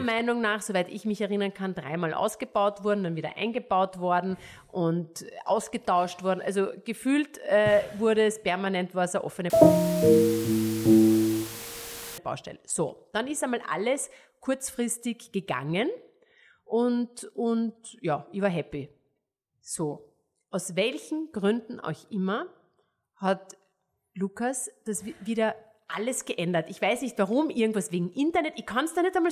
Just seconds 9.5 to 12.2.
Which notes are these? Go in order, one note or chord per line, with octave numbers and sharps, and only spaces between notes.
E5
F3 D#4 D#5
A2 A#4
A2
A2